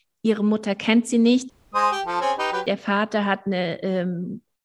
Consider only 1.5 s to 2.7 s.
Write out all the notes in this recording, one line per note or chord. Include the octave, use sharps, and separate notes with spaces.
G#3 C5 D#6
G4
F3 A4
C4 C#4 G#4
D#4 G4 B4
F#3 G4 B4